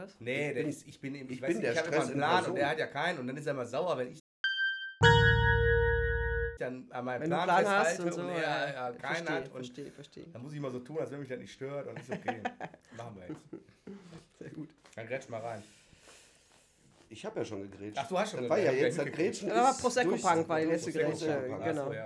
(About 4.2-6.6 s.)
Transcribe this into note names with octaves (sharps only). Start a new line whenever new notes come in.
G6
A1 D2 A#4 F#6 G#6 A#6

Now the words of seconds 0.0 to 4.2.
was? Nee, der bin- ist, ich bin, ich, ich weiß bin nicht, der ich habe immer Stress einen in Plan und der hat ja keinen und dann ist er immer sauer, wenn ich